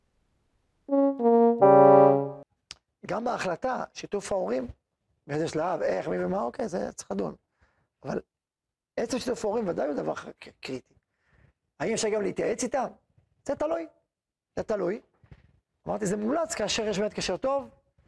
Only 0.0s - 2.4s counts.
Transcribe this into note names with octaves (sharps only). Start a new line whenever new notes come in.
C#4
A#3
C#3 G3